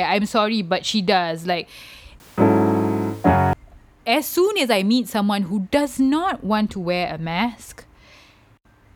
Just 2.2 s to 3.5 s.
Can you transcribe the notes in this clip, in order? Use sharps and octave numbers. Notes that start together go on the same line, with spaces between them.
G#2 F#3 C#4 E4 A4
F#2 C#3 F#3 C#4 F#4